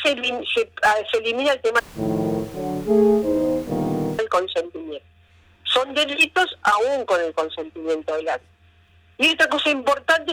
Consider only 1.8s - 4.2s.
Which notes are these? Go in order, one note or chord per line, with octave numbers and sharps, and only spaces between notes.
A2 D#3 F3
D3 F#3
A3 G#4
E2 D#4 C5
A#2 D3 D#3 G3 A#3 B3